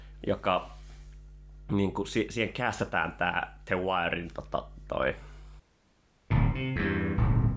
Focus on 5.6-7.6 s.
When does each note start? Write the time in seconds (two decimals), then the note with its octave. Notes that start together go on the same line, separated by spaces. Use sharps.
6.30 D1 G#1 A#2
6.55 C3
6.76 E2 G2
7.17 D#1 G#1 D2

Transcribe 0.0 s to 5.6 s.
joka niin kuin, si- siihen kästetään tämä The Wirein tota, toi